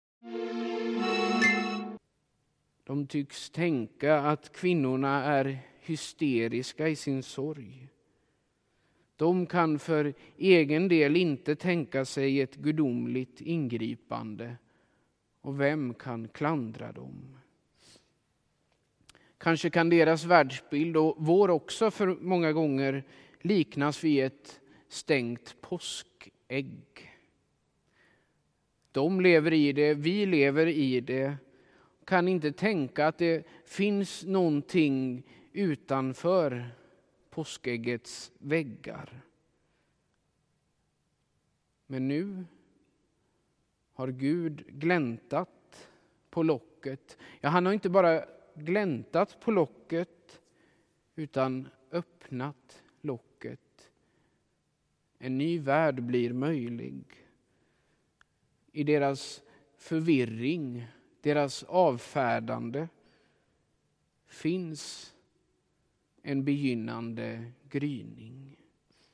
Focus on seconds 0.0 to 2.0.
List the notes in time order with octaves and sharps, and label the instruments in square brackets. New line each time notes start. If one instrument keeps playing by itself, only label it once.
[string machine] A#3 F4 A4
[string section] G#3 F#4 E6
[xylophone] A6 C7